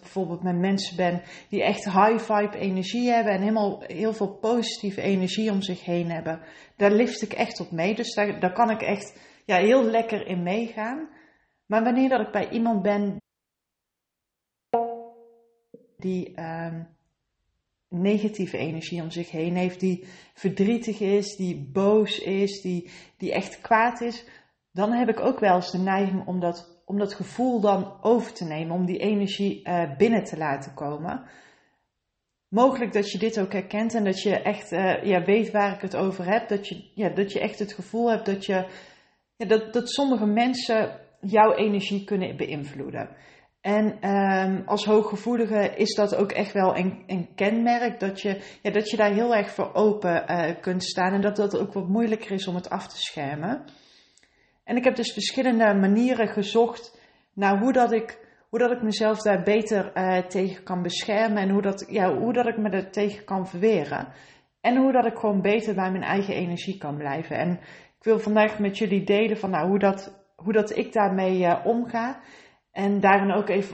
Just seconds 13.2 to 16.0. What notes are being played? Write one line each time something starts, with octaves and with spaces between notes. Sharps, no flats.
A#3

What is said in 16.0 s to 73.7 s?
die um, negatieve energie om zich heen heeft, die verdrietig is, die boos is, die, die echt kwaad is, dan heb ik ook wel eens de neiging om dat om dat gevoel dan over te nemen, om die energie uh, binnen te laten komen. Mogelijk dat je dit ook herkent en dat je echt uh, ja, weet waar ik het over heb. Dat je, ja, dat je echt het gevoel hebt dat, je, ja, dat, dat sommige mensen jouw energie kunnen beïnvloeden. En um, als hooggevoelige is dat ook echt wel een, een kenmerk. Dat je, ja, dat je daar heel erg voor open uh, kunt staan. En dat dat ook wat moeilijker is om het af te schermen. En ik heb dus verschillende manieren gezocht naar hoe dat ik, hoe dat ik mezelf daar beter uh, tegen kan beschermen en hoe dat, ja, hoe dat ik me er tegen kan verweren. En hoe dat ik gewoon beter bij mijn eigen energie kan blijven. En ik wil vandaag met jullie delen van nou, hoe, dat, hoe dat ik daarmee uh, omga. En daarin ook even